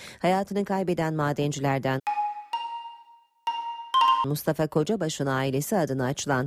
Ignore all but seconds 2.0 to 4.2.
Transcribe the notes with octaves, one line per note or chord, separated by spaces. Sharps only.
G#5
A#5
A#5
C6
A#5
C6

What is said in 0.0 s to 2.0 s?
Hayatını kaybeden madencilerden